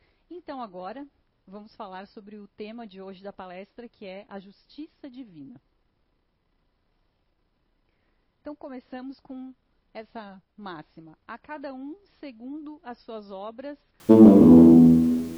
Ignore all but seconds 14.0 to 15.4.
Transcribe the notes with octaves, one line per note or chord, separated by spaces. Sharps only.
A2
G2
E2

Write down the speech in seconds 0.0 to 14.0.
Então, agora, vamos falar sobre o tema de hoje da palestra, que é a justiça divina. Então, começamos com essa máxima: a cada um segundo as suas obras,